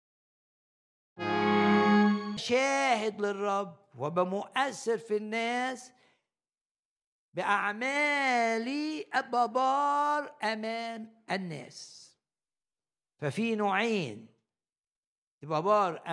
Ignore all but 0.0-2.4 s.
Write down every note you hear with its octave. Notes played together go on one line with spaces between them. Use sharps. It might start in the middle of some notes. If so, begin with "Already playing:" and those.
G#2 F3 G#3 G#4 C#6 C#7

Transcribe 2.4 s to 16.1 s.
شاهد للرب وأبقى مؤثر في الناس بأعمالي أبقى بار أمام الناس. ففي نوعين. تبقى بار